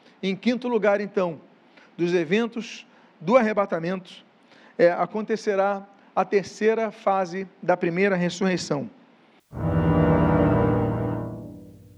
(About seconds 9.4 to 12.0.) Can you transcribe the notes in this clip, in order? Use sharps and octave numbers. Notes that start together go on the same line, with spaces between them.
A#1 E2 G2 D#3 E3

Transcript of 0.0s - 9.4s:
Em quinto lugar, então, dos eventos do arrebatamento, é, acontecerá a terceira fase da primeira ressurreição.